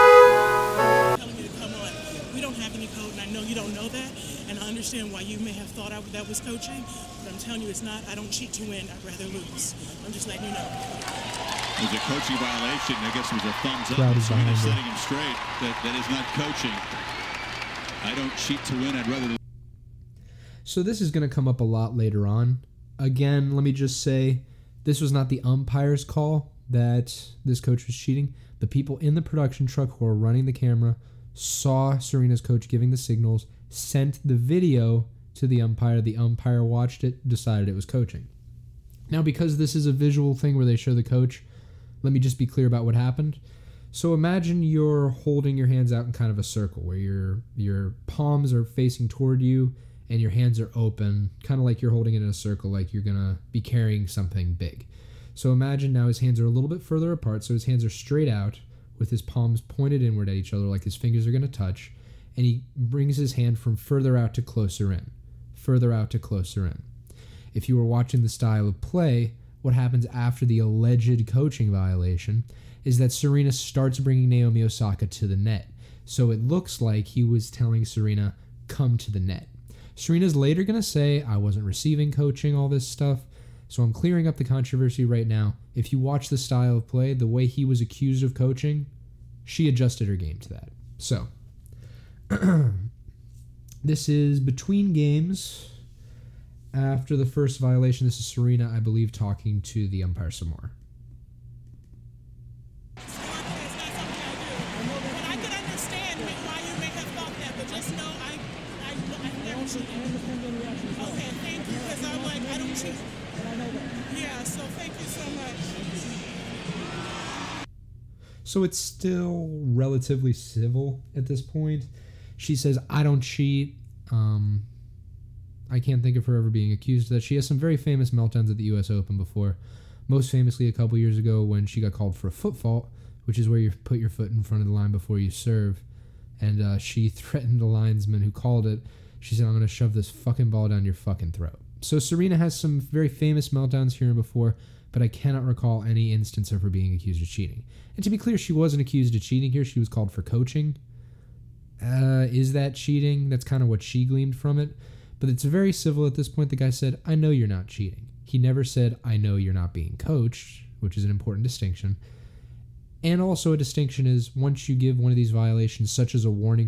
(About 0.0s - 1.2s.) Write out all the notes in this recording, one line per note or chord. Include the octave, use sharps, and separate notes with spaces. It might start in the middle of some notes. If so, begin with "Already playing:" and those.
Already playing: G#4 B4
B2 G#3
B2 A3 A4 C#5